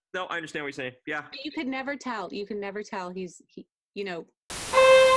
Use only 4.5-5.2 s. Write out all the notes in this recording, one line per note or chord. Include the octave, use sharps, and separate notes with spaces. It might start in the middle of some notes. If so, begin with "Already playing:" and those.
C5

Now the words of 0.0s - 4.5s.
No, I understand what you're saying. Yeah. But you could never tell. You can never tell. He's he. You know,